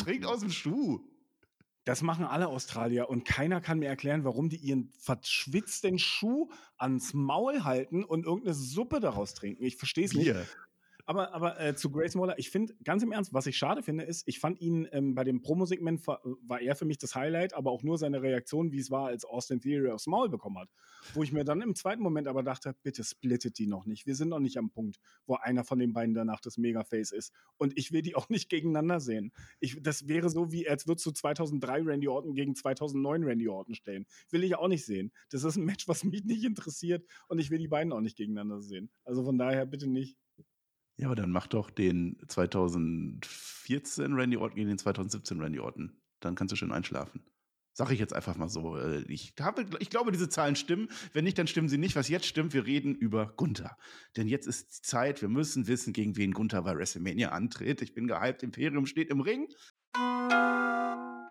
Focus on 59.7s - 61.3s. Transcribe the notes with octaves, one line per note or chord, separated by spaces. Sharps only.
B3 B4 C6
F4 G4 G#4 F5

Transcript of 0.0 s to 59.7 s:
Er trägt aus dem Schuh. Das machen alle Australier und keiner kann mir erklären, warum die ihren verschwitzten Schuh ans Maul halten und irgendeine Suppe daraus trinken. Ich verstehe es nicht. Aber, aber äh, zu Grace Waller, ich finde, ganz im Ernst, was ich schade finde, ist, ich fand ihn ähm, bei dem Promosegment war er für mich das Highlight, aber auch nur seine Reaktion, wie es war, als Austin Theory aufs Maul bekommen hat. Wo ich mir dann im zweiten Moment aber dachte, bitte splittet die noch nicht. Wir sind noch nicht am Punkt, wo einer von den beiden danach das Megaface ist. Und ich will die auch nicht gegeneinander sehen. Ich, das wäre so, wie als würdest du 2003 Randy Orton gegen 2009 Randy Orton stellen. Will ich auch nicht sehen. Das ist ein Match, was mich nicht interessiert und ich will die beiden auch nicht gegeneinander sehen. Also von daher bitte nicht. Ja, aber dann mach doch den 2014 Randy Orton gegen den 2017 Randy Orton. Dann kannst du schön einschlafen. Sag ich jetzt einfach mal so. Äh, ich, habe, ich glaube, diese Zahlen stimmen. Wenn nicht, dann stimmen sie nicht. Was jetzt stimmt, wir reden über Gunther. Denn jetzt ist die Zeit, wir müssen wissen, gegen wen Gunther bei WrestleMania antritt. Ich bin gehypt, Imperium steht im Ring